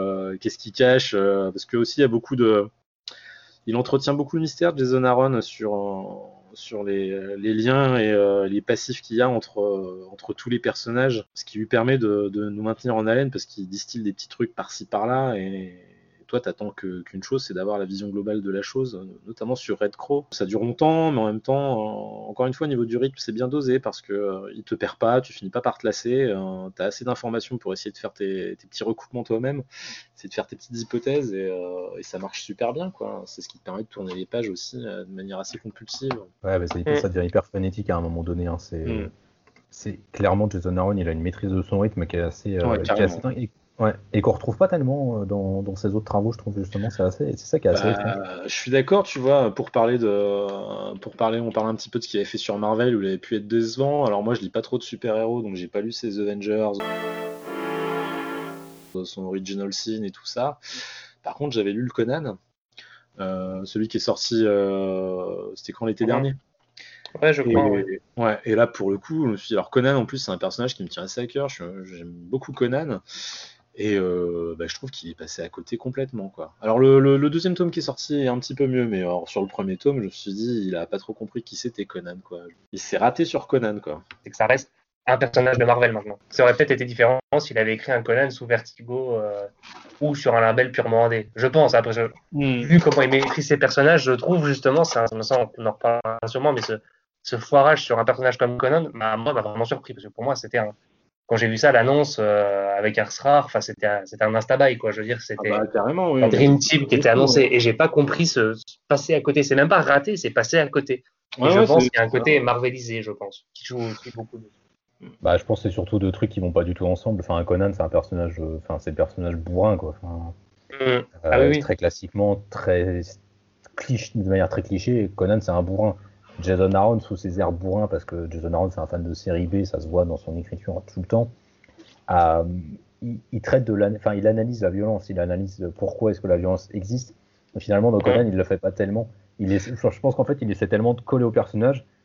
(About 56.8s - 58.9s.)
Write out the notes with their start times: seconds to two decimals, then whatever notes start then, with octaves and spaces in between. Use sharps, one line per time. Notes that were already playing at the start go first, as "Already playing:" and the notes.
Already playing: F3 A3 D4 A4 E5
57.43 E3 G3 C#4 F4 A4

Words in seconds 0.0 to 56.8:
qu'est-ce qu'il cache, parce que aussi il y a beaucoup de il entretient beaucoup le mystère de Jason Aaron sur, sur les, liens et euh, les passifs qu'il y a entre, euh, entre tous les personnages, ce qui lui permet de, de nous maintenir en haleine parce qu'il distille des petits trucs par-ci par-là et, toi, t'attends qu'une chose, c'est d'avoir la vision globale de la chose, notamment sur Red Crow. Ça dure longtemps, mais en même temps, euh, encore une fois, au niveau du rythme, c'est bien dosé parce que euh, il te perd pas, tu finis pas par te lasser, euh, tu as assez d'informations pour essayer de faire tes, petits recoupements toi-même, c'est de faire tes petites hypothèses et, ça marche super bien, quoi. C'est ce qui te permet de tourner les pages aussi de manière assez compulsive. Ouais, ça devient hyper phonétique à un moment donné. Hein. Mm. C'est clairement Jason Aaron, il a une maîtrise de son rythme qui est assez, Ouais, et qu'on retrouve pas tellement euh, dans, dans, ces autres travaux, je trouve justement, c'est assez, c'est ça qui est assez. Bah, je suis d'accord, tu vois, pour parler de, pour parler, on parle un petit peu de ce qu'il avait fait sur Marvel où il avait pu être décevant. Alors moi, je lis pas trop de super héros, donc j'ai pas lu ses Avengers,